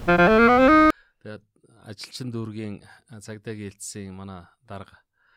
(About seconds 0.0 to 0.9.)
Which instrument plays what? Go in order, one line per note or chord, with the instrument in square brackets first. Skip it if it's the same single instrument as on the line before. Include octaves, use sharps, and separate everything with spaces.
[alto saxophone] F3
F3
A3
A#3
B3
C4
D#4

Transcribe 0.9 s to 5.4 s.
Тэгээд ажилчин дүүргийн э, цагдаагийн хэлтсийн манай дарга